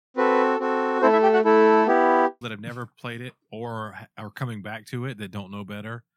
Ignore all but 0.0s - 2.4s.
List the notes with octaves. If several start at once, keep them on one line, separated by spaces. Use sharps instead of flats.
C4 F#4 A4 B4
C4 F#4 A4
A3 C4 E4 A4 C5
E4 E5
G4 G5
F#4 F#5
A3 E4 A4
B3 E4 G4